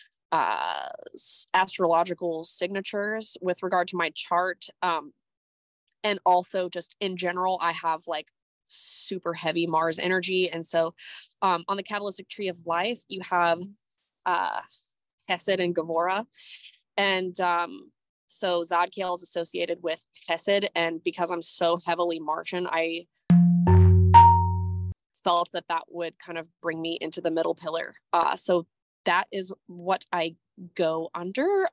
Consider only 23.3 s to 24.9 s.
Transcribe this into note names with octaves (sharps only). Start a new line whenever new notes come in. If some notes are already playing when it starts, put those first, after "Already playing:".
Already playing: F3
F#2
A#5